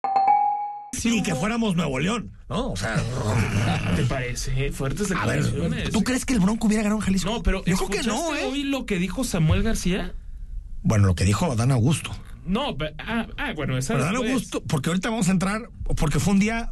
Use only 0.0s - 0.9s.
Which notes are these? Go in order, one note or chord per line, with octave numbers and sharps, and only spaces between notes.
G5
G5
G#5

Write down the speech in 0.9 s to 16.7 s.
sí hubo- que fuéramos Nuevo León, ¿no? O sea, ¿Te parece? Fuertes a ver, declaraciones. ¿tú crees que el Bronco hubiera ganado en Jalisco? No, pero yo creo que no, ¿escuchaste ¿eh? hoy lo que dijo Samuel García? Bueno, lo que dijo Dan Augusto. No, pe- ah, ah, bueno, esa Pero dan después. gusto, porque ahorita vamos a entrar, porque fue un día